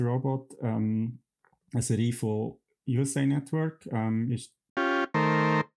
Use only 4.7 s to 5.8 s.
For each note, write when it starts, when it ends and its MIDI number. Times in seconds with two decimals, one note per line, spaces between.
4.77 5.04 61
4.77 5.04 65
4.77 5.04 67
5.14 5.61 51
5.14 5.61 57
5.14 5.61 70
5.14 5.61 72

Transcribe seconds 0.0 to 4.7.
Robot, ähm, eine Serie von USA Network, ähm, ist